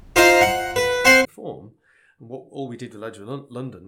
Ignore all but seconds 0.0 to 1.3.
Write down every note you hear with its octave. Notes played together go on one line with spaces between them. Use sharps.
D#4 F4 C5 D#5 F5
F#5
B4
C4 C5 F#5 C6